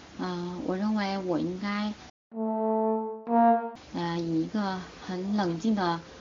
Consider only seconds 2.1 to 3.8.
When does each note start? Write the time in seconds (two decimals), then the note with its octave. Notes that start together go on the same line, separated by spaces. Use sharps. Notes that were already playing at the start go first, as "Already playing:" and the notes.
2.34 A3
3.29 A#3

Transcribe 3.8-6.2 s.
呃以一个很冷静的